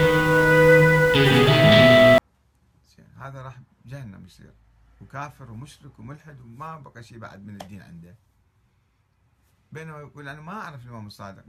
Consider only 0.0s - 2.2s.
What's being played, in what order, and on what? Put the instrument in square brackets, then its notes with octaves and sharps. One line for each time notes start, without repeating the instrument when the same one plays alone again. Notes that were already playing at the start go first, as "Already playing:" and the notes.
Already playing: [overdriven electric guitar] D#3 [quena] B4
[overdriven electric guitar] C#3 [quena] G#4
[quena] G4
[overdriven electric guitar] B2 [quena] G#4
[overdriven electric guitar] D#3 [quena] E5
[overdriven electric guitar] G#2
A#2
B2